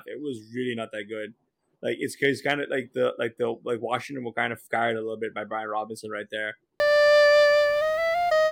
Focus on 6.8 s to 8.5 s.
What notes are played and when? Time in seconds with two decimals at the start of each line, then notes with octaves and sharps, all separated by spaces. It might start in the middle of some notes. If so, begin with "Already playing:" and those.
Already playing: D5
7.82 D#5
7.98 E5
8.15 F5
8.31 D#5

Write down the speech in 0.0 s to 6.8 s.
It was really not that good. Like it's, it's kind of like the like the like Washington were kind of scared a little bit by Brian Robinson right there.